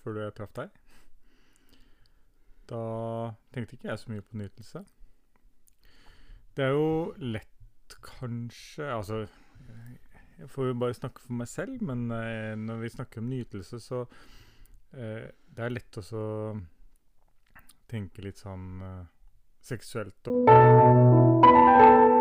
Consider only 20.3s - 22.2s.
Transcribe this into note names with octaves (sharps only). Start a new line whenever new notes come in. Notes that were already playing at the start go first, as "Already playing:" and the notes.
Already playing: B3
B2 A4 A5
B2
E4
B3 B5
A5
G5
B3 A4 A5